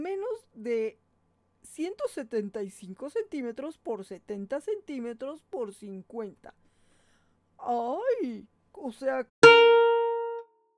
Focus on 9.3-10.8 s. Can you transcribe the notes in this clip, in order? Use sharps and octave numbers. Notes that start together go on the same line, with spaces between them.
A#4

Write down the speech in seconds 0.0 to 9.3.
menos de 175 centímetros por 70 centímetros por 50. ¡Ay! O sea,